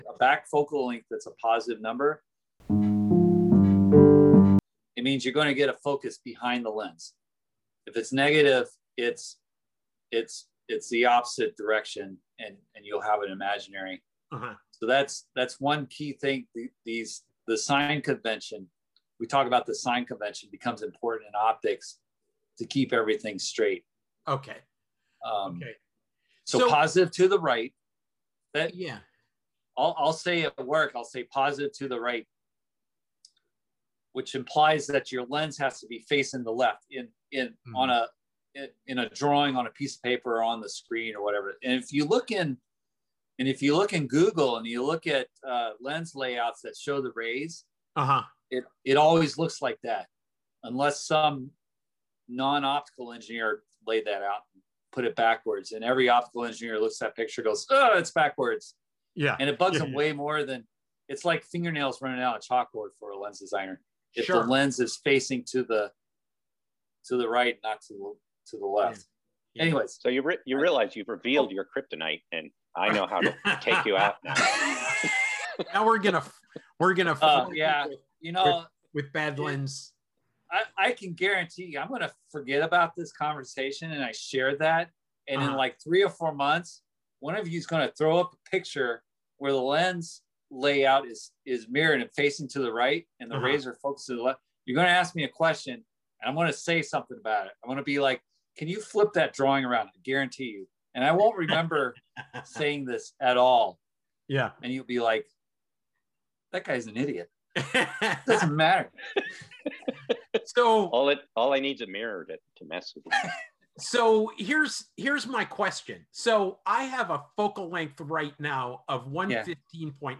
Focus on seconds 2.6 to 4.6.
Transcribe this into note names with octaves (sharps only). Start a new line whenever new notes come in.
G#2
F3
G2
D3 G3
G2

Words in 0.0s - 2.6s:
a back focal length that's a positive number,